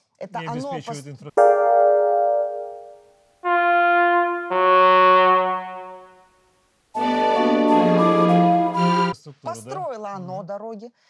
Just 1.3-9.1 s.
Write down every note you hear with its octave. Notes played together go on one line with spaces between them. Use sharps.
G#4 A#4 D5 F5 G5
F4
F#3
G2 A3 B3 D5 D#5 A5
A#3 D4 F#4
F3 G#4 A5
E4 D6
F5
F3 G4 B5 F6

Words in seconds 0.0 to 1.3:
Это и оно пос...